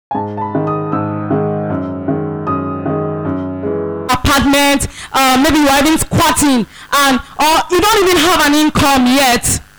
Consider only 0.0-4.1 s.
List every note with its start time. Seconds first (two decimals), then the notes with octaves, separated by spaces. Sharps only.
0.11 G#5
0.15 G#2 A5
0.37 A5
0.41 B5
0.54 D#3 G#3
0.67 D#6
0.92 G#2 E6
1.31 D#3 G#3
1.70 F#2
2.08 D#3 G#3
2.47 F#2 D#6
2.86 D#3 G#3
3.25 F#2
3.63 E3 G#3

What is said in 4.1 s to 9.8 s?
apartment, uh, maybe you are even squatting and or you don't even have an income yet